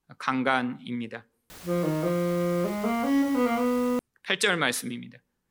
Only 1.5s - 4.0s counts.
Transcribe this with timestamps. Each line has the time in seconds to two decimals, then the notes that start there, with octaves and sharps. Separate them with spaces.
1.63 F3
1.83 D#3
2.03 F3
2.64 G#3
2.84 A#3
3.03 C#4
3.24 C#4
3.35 B3
3.46 A#3
3.57 B3